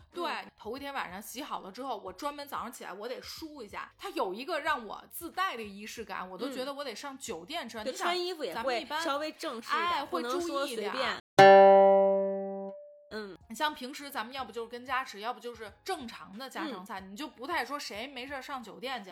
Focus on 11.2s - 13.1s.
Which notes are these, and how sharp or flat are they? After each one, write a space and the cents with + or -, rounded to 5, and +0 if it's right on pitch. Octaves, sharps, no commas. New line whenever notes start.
G3 -5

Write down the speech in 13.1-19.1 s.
嗯，你像平时咱们要不就是跟家吃，要不就是正常的家常菜，你就不太说谁没事上酒店去。